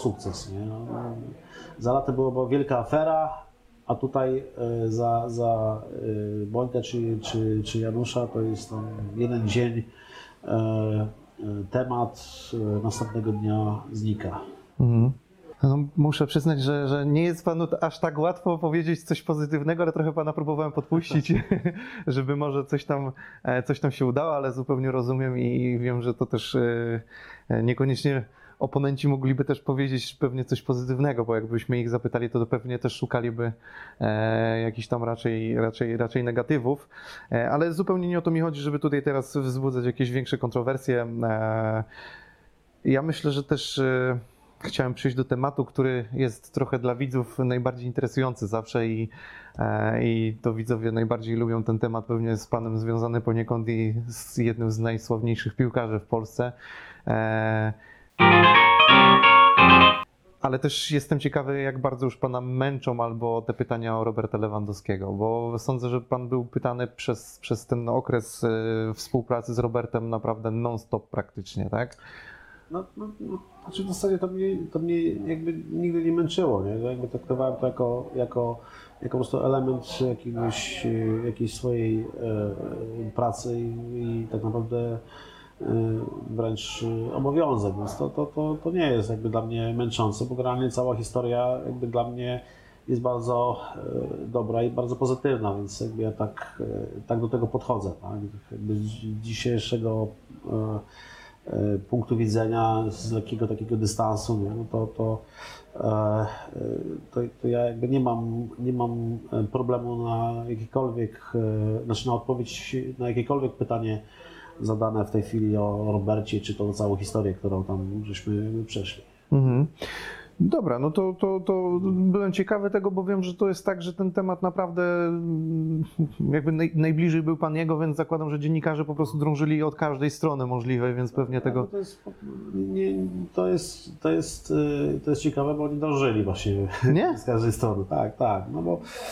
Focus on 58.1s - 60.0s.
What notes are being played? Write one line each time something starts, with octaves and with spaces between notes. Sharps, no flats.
G#2 F3 G4 A#4
F4 G#4
G#4 C5
A#4 C#5
D#5
C2 C3 G3 A#4 C#5
A#4 C#5
F2 C3 G3 G#4 C5
G#4 C5
C5 D#5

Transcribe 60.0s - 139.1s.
ale też jestem ciekawy, jak bardzo już pana męczą albo te pytania o Roberta Lewandowskiego, bo sądzę, że pan był pytany przez, przez ten okres y, współpracy z Robertem naprawdę non-stop praktycznie, tak? No, no, no znaczy w zasadzie to mnie, to mnie jakby nigdy nie męczyło, nie? Jakby traktowałem to jako, jako, jako po prostu element jakiegoś, jakiejś swojej e, pracy i, i tak naprawdę Y, wręcz y, obowiązek, więc to, to, to, to nie jest jakby dla mnie męczące, bo generalnie cała historia jakby dla mnie jest bardzo y, dobra i bardzo pozytywna, więc jakby ja tak, tak do tego podchodzę. Tak? Jakby dzisiejszego punktu widzenia, z lekkiego takiego dystansu, nie? No to, to, to, to ja jakby nie mam, nie mam problemu na jakiekolwiek, znaczy na odpowiedź na jakiekolwiek pytanie zadane w tej chwili o Robercie, czy tą całą historię, którą tam żeśmy przeszli. Mhm. Dobra, no to, to, to byłem ciekawy tego, bo wiem, że to jest tak, że ten temat naprawdę mm, jakby naj, najbliżej był pan jego, więc zakładam, że dziennikarze po prostu drążyli od każdej strony możliwej, więc pewnie tego... To jest, nie, to jest, to jest, y, to jest ciekawe, bo oni dążyli właśnie Nie? z każdej strony. Tak, tak, no bo